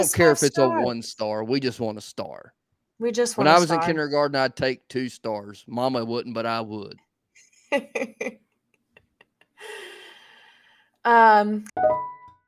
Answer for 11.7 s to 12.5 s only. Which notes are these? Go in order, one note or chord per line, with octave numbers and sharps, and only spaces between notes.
F#5
D#5
B5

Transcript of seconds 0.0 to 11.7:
don't care if it's stars. a one star. We just want a star. We just When I was in kindergarten, I'd take two stars. Mama wouldn't, but I would. um,